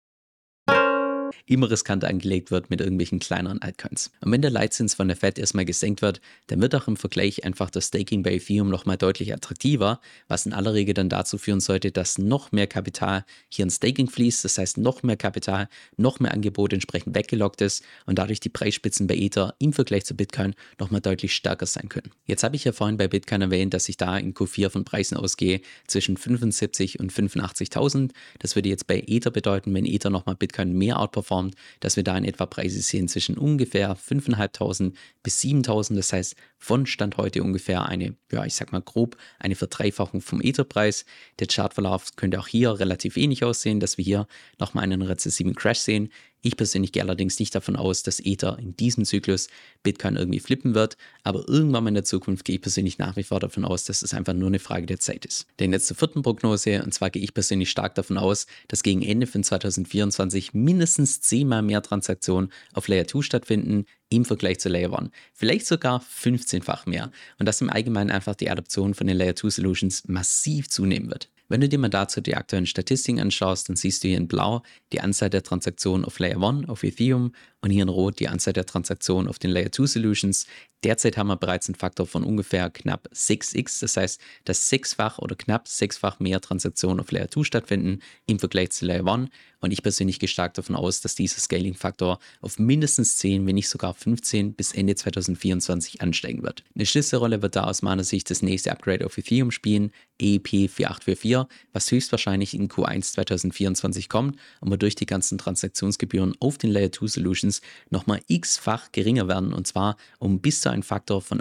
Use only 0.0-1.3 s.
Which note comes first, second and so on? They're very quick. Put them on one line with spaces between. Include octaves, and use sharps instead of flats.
C#4 A#4 C5